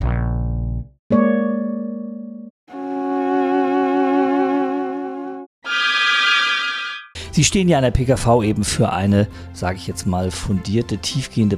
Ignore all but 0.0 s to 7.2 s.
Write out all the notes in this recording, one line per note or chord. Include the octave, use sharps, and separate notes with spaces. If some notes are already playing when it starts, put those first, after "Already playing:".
A#1 C#3
G#3 A#3 C#5 D5
C#4 F#4
D6 D#6 F6 G6 G#6 B6